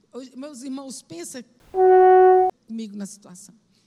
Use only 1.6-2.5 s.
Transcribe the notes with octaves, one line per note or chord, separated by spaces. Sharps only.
F#4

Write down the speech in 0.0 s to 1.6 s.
Meus irmãos, pensa